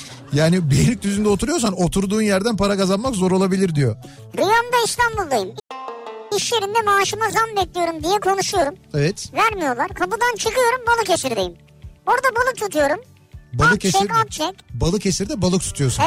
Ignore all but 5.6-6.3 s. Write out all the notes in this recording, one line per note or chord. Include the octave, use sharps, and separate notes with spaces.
C4
A#3
A3